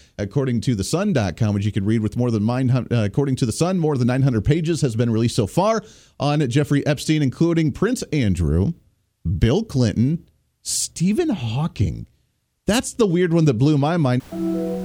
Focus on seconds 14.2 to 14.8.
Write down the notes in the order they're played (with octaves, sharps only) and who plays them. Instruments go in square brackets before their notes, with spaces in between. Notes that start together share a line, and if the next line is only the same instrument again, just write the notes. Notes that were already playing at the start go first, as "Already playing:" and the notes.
[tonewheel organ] F#3 [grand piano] E4
[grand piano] B4